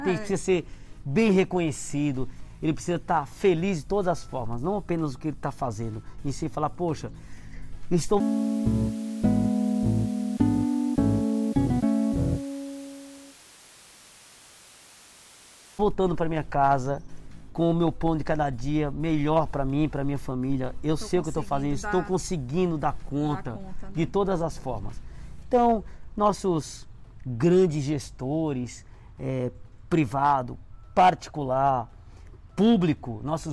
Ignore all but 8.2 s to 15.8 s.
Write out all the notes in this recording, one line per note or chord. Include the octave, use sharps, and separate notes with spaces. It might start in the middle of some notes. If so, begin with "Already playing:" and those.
Already playing: A3 C#4
B1 A2
A1 A2 G#3 B3
A1 A2
A1 G#2 B3 D4
A1 G#2 A3 C#4
F#1 E2 B2 C#4
B3
A3 C#4
F#1 E2 B2